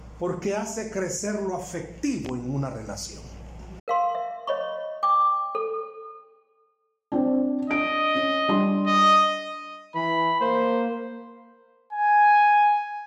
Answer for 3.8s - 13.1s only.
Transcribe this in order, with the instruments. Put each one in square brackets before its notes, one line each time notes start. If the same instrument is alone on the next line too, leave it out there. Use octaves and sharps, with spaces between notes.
[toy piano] A#4 F5 C6
E5
C#5 D#5 B5 C#6
G5 D6
A4
[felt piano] C4 D4
[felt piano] D4 D7 [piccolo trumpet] D#5
[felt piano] C#4
G3 D4 C6
[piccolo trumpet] D#5
[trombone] E3 [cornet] B5
[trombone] A#3 [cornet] C5
[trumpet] G#5